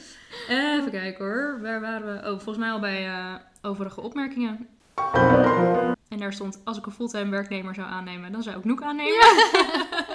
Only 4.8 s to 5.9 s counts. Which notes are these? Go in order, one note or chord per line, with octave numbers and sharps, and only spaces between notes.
G5 C#6
B1 F2 C4 A#4 B5 G6
B3 C4 D#4 D5
A#4 C6
F3
B3